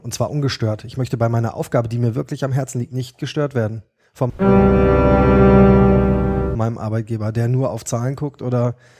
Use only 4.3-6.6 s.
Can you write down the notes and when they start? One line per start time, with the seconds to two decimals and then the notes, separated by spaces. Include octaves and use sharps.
4.43 F#1 C2 B2 D#3 G3